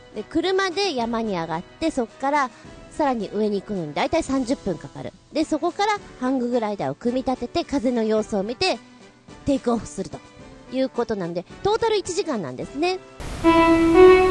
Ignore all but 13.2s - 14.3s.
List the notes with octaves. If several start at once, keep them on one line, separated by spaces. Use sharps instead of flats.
E4
F#4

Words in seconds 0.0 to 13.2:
で、車で山に上がって、そこから さらに上に行くのにだいたい30分かかる。で、そこからハンググライダーを組み立てて風の様子を見て、テイクオフすると いうことなんで、トータル1時間なんですね。